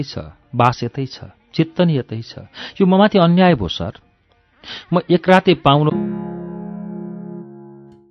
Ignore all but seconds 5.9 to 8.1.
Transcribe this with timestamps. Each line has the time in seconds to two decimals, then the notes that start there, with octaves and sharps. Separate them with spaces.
5.91 C#2 F3 G#3